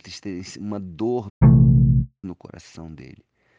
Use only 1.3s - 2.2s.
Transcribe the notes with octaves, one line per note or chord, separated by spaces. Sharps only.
A#1 C3 E3 A3